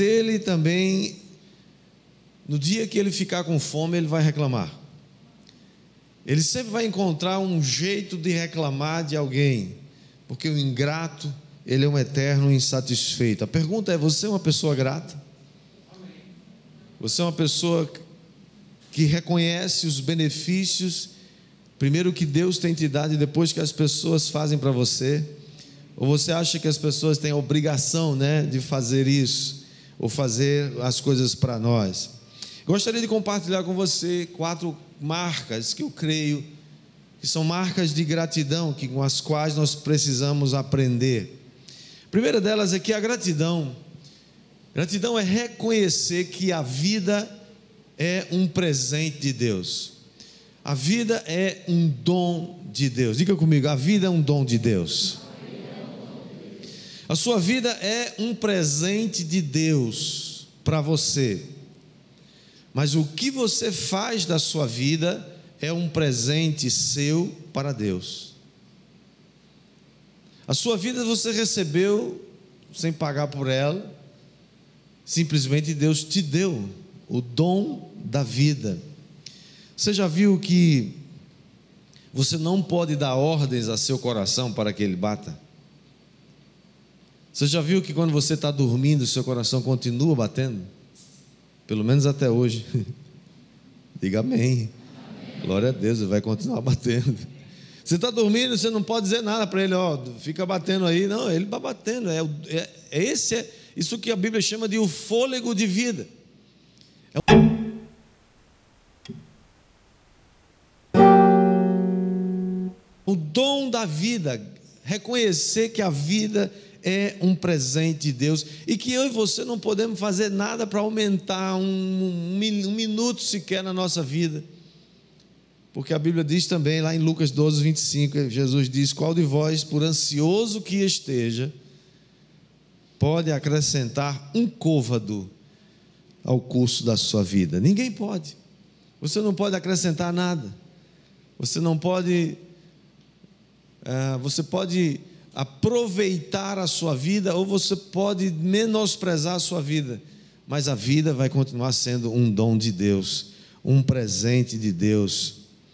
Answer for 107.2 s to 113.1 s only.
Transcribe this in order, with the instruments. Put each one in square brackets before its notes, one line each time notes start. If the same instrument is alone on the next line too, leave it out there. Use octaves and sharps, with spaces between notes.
[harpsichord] D#2 A3 A4 G#5
[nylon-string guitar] F#3 A#3 G4